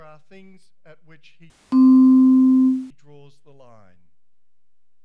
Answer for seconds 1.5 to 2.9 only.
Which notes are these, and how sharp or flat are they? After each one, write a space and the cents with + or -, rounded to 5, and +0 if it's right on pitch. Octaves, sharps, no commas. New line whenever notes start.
C4 -15